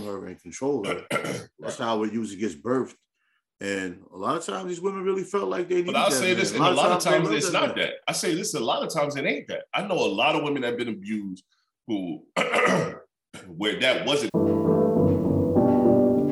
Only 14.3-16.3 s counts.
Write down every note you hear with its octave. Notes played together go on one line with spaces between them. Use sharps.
G2 E3 A3 E4
G2 E3 A3 E4
G1 F#2 E3 B3
G1 F#2 E3 B3
B2 G3 D4 G4 D5
B2 G3 D4 G4 D5
D3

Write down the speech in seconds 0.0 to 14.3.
her and control her. That's how it usually gets birthed. And a lot of times these women really felt like they needed But I'll say this, and a lot of times it's not that. I say this, a lot of times it ain't that. I know a lot of women that have been abused who, where that wasn't